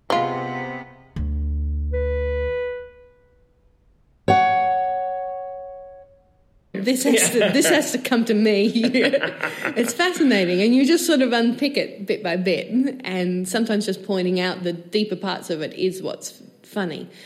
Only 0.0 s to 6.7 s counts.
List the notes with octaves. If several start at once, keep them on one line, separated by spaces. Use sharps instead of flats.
C3 G#3 B3 F4
D2
B4
C#5 F#5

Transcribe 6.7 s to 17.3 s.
Yeah, this has to this has to come to me. it's fascinating, and you just sort of unpick it bit by bit, and sometimes just pointing out the deeper parts of it is what's funny,